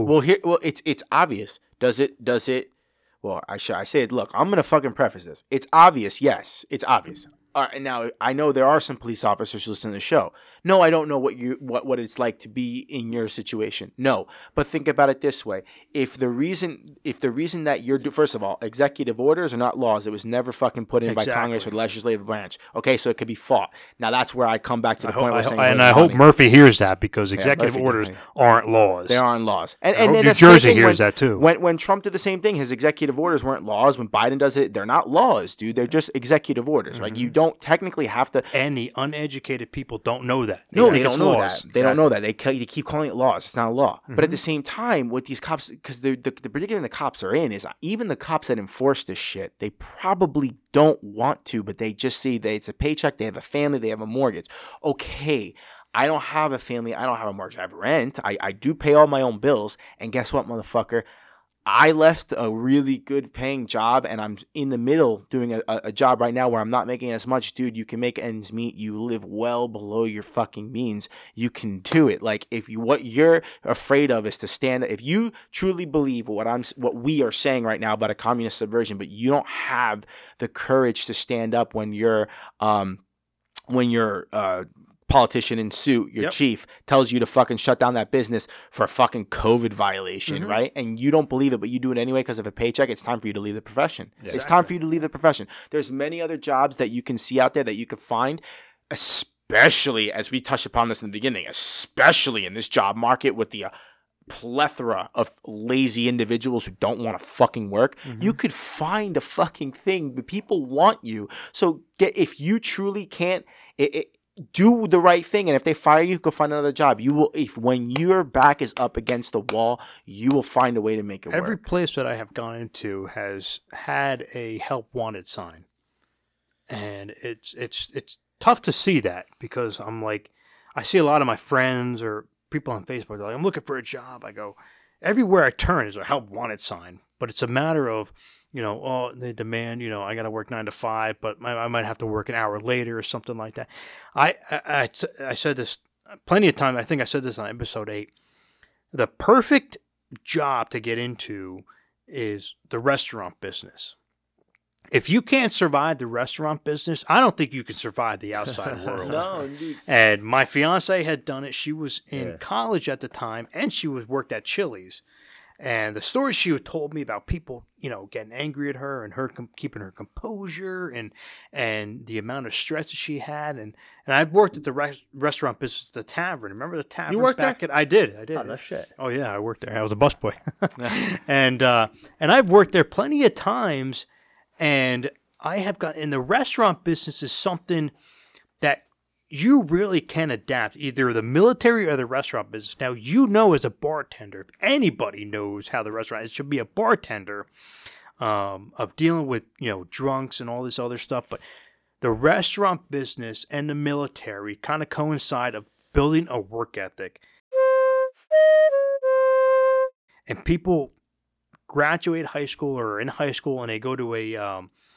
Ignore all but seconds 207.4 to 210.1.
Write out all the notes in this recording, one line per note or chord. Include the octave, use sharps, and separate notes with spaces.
C5
D#5
C#5
C5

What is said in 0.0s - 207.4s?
Well, here, well, it's it's obvious. Does it? Does it? well, I should I say it. Look, I'm gonna fucking preface this. It's obvious, yes, it's obvious. Uh, now I know there are some police officers listening to the show. No, I don't know what you what what it's like to be in your situation. No, but think about it this way: if the reason if the reason that you're do- first of all, executive orders are not laws. It was never fucking put in by Congress or the legislative branch. Okay, so it could be fought. Now that's where I come back to the I point hope, where I saying, ho- and "Hey, I hope Murphy hears that because executive Murphy orders aren't laws. They aren't laws. And, and then New that's the same Jersey hears when, that too. When when Trump did the same thing, his executive orders weren't laws. When Biden does it, they're not laws, dude. They're just executive orders. Right? Mm-hmm. You don't technically have to. and the uneducated people don't know that. No, they don't know laws. that. They don't know that. They, they keep calling it laws. It's not a law. But at Mm-hmm. the same time, with these cops, because the, the the predicament the cops are in is even the cops that enforce this shit, they probably don't want to, but they just see that it's a paycheck. They have a family. They have a mortgage. Okay. I don't have a family. I don't have a mortgage. I have rent. I, I do pay all my own bills. And guess what, motherfucker? I left a really good paying job and I'm in the middle doing a, a job right now where I'm not making as much. Dude, you can make ends meet. You live well below your fucking means. You can do it. Like if you what you're afraid of is to stand if you truly believe what I'm what we are saying right now about a communist subversion, but you don't have the courage to stand up when you're um when you're uh politician in suit, your Yep. chief, tells you to fucking shut down that business for a fucking COVID violation, Mm-hmm. right? And you don't believe it, but you do it anyway because of a paycheck. It's time for you to leave the profession. It's time for you to leave the profession. There's many other jobs that you can see out there that you can find, especially as we touched upon this in the beginning, especially in this job market with the uh, plethora of lazy individuals who don't want to fucking work. You could find a fucking thing, but people want you. So get if you truly can't. It, it, do the right thing and if they fire you go find another job you will if when your back is up against the wall you will find a way to make it work. Every work place that I have gone into has had a help wanted sign, and it's it's it's tough to see that because I'm like, I see a lot of my friends or people on Facebook. They're like, I'm looking for a job. I go, everywhere I turn is a help wanted sign, but it's a matter of, you know, oh, they demand, you know, I got to work nine to five, but I, I might have to work an hour later or something like that. I, I I I said this plenty of time. I think I said this on episode eight. The perfect job to get into is the restaurant business. If you can't survive the restaurant business, I don't think you can survive the outside world. No, dude And my fiance had done it. She was in Yeah. college at the time, and she was worked at Chili's. And the stories she had told me about people, you know, getting angry at her and her com- keeping her composure and and the amount of stress that she had. And and I've worked at the res- restaurant business, the tavern. Remember the tavern? You worked back At, I did. I did. Oh, no shit. Oh yeah, I worked there. I was a busboy, and uh, and I've worked there plenty of times, and I have got in the restaurant business is something that you really can adapt either the military or the restaurant business. Now you know as a bartender, if anybody knows how the restaurant it should be a bartender um, of dealing with you know drunks and all this other stuff, but the restaurant business and the military kind of coincide of building a work ethic,